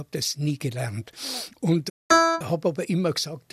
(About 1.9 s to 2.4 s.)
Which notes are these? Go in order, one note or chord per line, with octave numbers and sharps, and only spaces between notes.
E4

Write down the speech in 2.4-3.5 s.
habe aber immer gesagt,